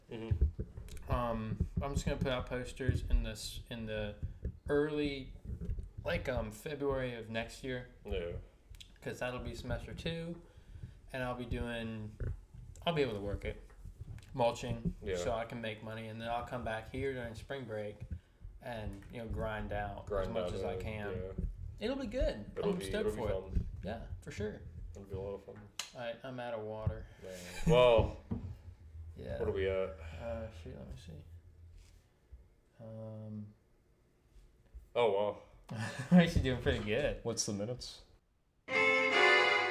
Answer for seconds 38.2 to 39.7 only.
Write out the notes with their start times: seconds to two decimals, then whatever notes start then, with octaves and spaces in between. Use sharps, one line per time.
38.67 C4 A4
39.10 F4 F#4 G#4 B4 D5 F5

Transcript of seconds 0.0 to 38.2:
Mm-hmm. Um, I'm just gonna put out posters in this in the early, like um February of next year, Yeah. Because that'll be semester two, and I'll be doing, I'll be able to work it, mulching, Yeah. so I can make money, and then I'll come back here during spring break, and you know grind out Grind as much out as I can. Yeah. It'll be good. It'll I'm be, stoked for it. fun. Yeah, for sure. It'll be a lot of fun. I, I'm out of water. Yeah. Well, Yeah. what are we at? Uh, shoot, let me see. Um, Oh wow. I'm actually doing pretty good. What's the minutes?